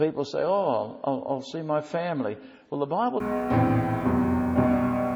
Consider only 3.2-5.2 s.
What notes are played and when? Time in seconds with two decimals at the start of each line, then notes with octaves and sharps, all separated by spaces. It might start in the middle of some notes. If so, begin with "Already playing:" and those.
Already playing: B1 B2 G#3
3.50 A#1 A2 E3 C4
4.03 F1 E2 B2 F#3
4.56 B1 B2 G3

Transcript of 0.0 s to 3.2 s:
people say, oh, I'll, I'll see my family. Well, the Bible